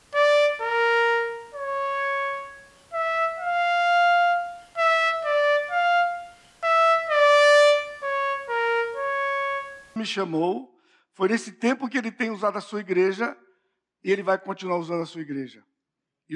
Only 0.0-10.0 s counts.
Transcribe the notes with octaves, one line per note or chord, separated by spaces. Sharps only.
D5
A#4
C#5
E5
F5
E5
D5
F5
E5
D5
C#5
A#4
C#5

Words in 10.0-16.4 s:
me chamou. Foi nesse tempo que ele tem usado a sua igreja e ele vai continuar usando a sua igreja. E